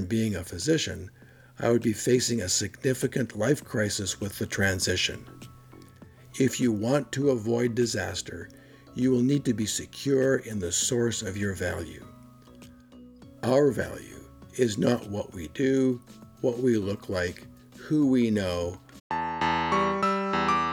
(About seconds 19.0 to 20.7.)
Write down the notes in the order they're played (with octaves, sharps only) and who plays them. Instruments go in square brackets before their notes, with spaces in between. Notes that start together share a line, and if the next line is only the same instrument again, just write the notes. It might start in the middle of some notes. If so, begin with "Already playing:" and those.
[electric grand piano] E2 A5
E2 A5
G3 C#6
G3 E6
E2
D6